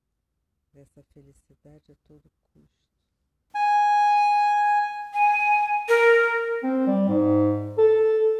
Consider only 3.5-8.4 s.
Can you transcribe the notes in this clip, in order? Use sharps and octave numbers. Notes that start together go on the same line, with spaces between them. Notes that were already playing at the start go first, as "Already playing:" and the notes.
G#5
G#5
A#4
C4
G3
G#2
A4